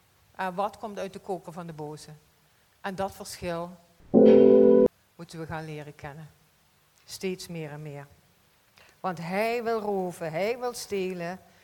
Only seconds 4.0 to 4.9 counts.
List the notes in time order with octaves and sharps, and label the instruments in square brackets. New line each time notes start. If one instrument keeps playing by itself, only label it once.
[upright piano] F#3 A3 C4 G4 C5 [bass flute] B4